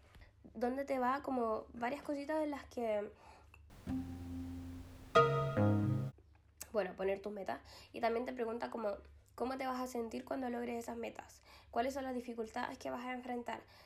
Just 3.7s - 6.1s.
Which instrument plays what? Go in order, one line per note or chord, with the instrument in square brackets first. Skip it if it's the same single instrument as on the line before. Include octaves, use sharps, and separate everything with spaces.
[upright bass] F2 C4
[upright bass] D2 C#3 [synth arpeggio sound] A#4 E5 D#6
[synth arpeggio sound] G#2 [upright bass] C#4
[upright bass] C3